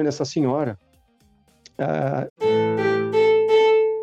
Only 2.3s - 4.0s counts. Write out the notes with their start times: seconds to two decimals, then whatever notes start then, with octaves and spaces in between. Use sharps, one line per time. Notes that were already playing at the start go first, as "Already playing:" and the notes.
2.41 A2 E3 A4
2.77 G4
3.13 A4
3.49 A4